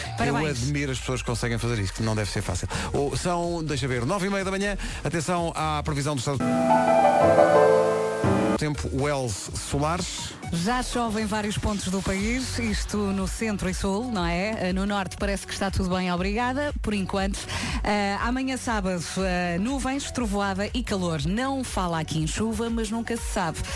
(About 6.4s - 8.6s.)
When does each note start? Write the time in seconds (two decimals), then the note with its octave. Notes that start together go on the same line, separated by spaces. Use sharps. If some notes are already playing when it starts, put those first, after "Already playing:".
Already playing: B1 A2 E3 B3 E5 G5
6.69 F#5 A5
6.87 E5 G5
6.99 G5
7.04 D5 F#5
7.21 A1 A2 E3 C5 E5
7.38 D5 F#5
7.55 A4 C5
8.24 B1 A2 G3